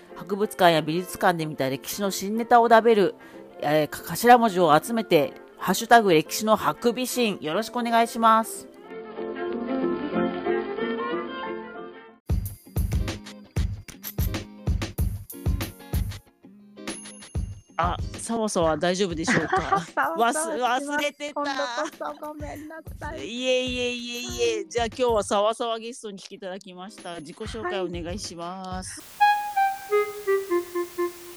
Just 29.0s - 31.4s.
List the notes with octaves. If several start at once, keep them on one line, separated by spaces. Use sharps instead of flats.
G#5
G5
G#4
G4
F4
F4
F4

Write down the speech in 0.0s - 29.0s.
博物館や美術館で見た歴史の新ネタを食べる、えーか頭文字を集めて、ハッシュタグ歴史のハクビシン、よろしくお願いします。あ、さわさわ大丈夫でしょうか？忘忘れてた。ごめんなさい。いえいえいえいえ、じゃあ今日はさわさわゲストに来ていただきました。自己紹介お願いします。